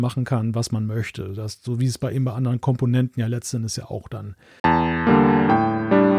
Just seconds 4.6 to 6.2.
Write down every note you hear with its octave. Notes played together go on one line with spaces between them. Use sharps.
E2 A5
D3 G3 A#3
A2 G5
G3 D4